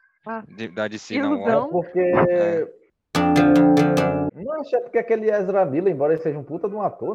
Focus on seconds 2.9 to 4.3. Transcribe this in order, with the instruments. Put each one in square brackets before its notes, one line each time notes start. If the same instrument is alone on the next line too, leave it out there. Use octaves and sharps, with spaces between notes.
[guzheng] F2 D4
D3 F3
F2
D3 F3
F#2 D4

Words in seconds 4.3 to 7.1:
Não acho é porque aquele Ezra Miller, embora ele seja um puta de um ator,